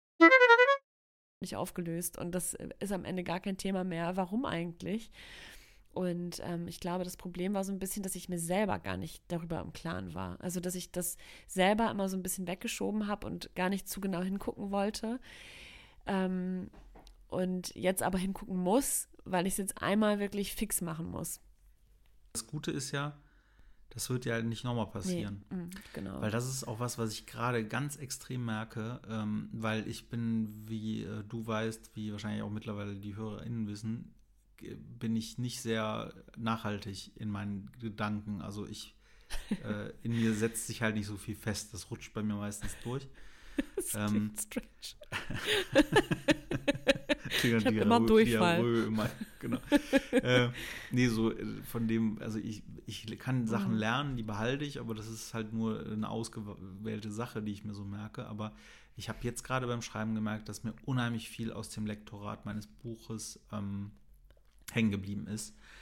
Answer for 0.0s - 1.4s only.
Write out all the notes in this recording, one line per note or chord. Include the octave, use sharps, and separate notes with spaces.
E4
C5
B4
A#4
B4
C#5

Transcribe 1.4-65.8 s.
nicht aufgelöst und das ist am Ende gar kein Thema mehr. Warum eigentlich? Und ähm, ich glaube, das Problem war so ein bisschen, dass ich mir selber gar nicht darüber im Klaren war. Also, dass ich das selber immer so ein bisschen weggeschoben habe und gar nicht zu genau hingucken wollte. Ähm, und jetzt aber hingucken muss, weil ich es jetzt einmal wirklich fix machen muss. Das Gute ist ja, Das wird ja nicht nochmal passieren. Nee, mm, genau. Weil das ist auch was, was ich gerade ganz extrem merke, ähm, weil ich bin, wie äh, du weißt, wie wahrscheinlich auch mittlerweile die HörerInnen wissen, bin ich nicht sehr nachhaltig in meinen Gedanken. Also ich, äh, in mir setzt sich halt nicht so viel fest. Das rutscht bei mir meistens durch. das ähm, strange. ich habe immer Durchfall. Diarrhoe, immer, genau. äh, nee, so äh, von dem, also ich, ich kann Sachen mhm. lernen, die behalte ich, aber das ist halt nur eine ausgewählte Sache, die ich mir so merke. Aber ich habe jetzt gerade beim Schreiben gemerkt, dass mir unheimlich viel aus dem Lektorat meines Buches ähm, hängen geblieben ist.